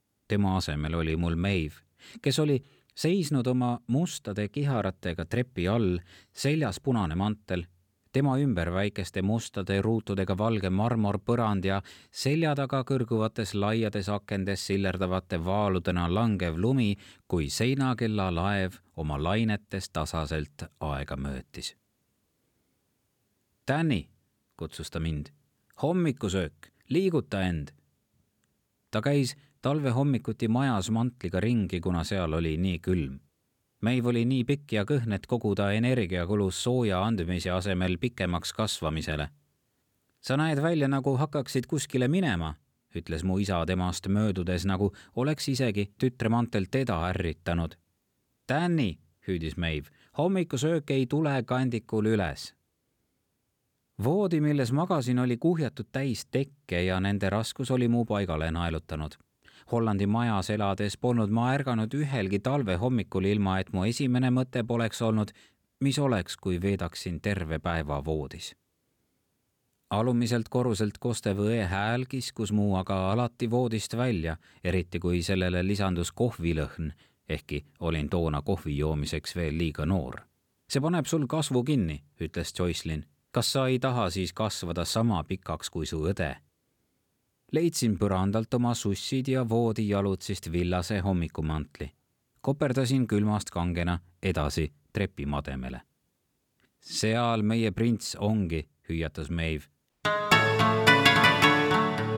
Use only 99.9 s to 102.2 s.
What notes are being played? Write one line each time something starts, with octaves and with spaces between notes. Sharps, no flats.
G#3
A2 A4 C#5
F3 A3
C#3 B4 D5
C#5 F5
F3 A3
B4 D5
D3 A4 C#5
F#3 A3
A2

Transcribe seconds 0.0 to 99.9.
tema asemel oli mul Maeve, kes oli seisnud oma mustade kiharatega trepi all, seljas punane mantel, tema ümber väikeste mustade ruutudega valge marmorpõrand ja selja taga kõrguvates laiades akendes sillerdavate vaaludena langev lumi, kui seinakella laev oma lainetes tasaselt aega möötis. Danny kutsus ta mind. hommikusöök, liiguta end. ta käis talve hommikuti majas mantliga ringi, kuna seal oli nii külm. Meiv oli nii pikk ja kõhn, et kogu ta energia kulus sooja andmise asemel pikemaks kasvamisele. sa näed välja, nagu hakkaksid kuskile minema, ütles mu isa temast möödudes, nagu oleks isegi tütre mantelt teda ärritanud. Danny, hüüdis Meiv, hommikusöök ei tule kandikul üles voodi, milles magasin, oli kuhjatud täis tekke ja nende raskus oli mu paigale naelutanud. Hollandi majas elades polnud ma ärganud ühelgi talve hommikul, ilma et mu esimene mõte poleks olnud, mis oleks, kui veedaksin terve päeva voodis. alumiselt korruselt kostev õe hääl kiskus mu aga alati voodist välja, eriti kui sellele lisandus kohvilõhn, ehkki olin toona kohvi joomiseks veel liiga noor. see paneb sul kasvu kinni, ütles Joycelyn kas sa ei taha siis kasvada sama pikaks kui su õde? Leidsin põrandalt oma sussid ja voodijalutsist villase hommikumantli. koperdasin külmast kangena edasi trepimademele. seal meie prints ongi, hüüatas Maeve,